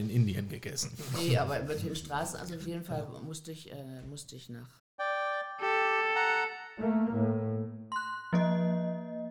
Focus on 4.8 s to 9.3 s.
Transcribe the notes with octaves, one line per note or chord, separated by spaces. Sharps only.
D5 G5
G4 A4
F#5 A#5
A3 A#3
A2
C6 F#6
F3 A#3 D#5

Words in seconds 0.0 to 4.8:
in Indien gegessen. Nee, aber über den Straßen, also auf jeden Fall musste ich, äh, musste ich nach